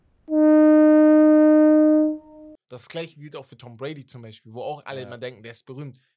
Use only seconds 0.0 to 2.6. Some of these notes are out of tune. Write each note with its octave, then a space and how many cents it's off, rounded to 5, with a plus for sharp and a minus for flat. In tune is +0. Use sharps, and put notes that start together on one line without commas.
D#4 -25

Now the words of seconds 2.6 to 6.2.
Das gleiche gilt auch für Tom Brady zum Beispiel, wo auch alle Ja. immer denken, der ist berühmt.